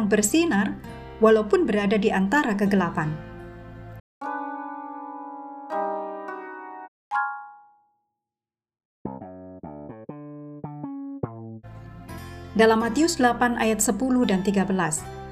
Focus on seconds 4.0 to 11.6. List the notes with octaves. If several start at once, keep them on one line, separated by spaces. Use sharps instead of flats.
C#4 D4 B4
G3 D#4
F#4
G#5 A#5 C6 C#6 F6 G#6
C2
F#2
D2
A2
D3
D3
C#4
A2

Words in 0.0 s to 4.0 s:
bersinar walaupun berada di antara kegelapan.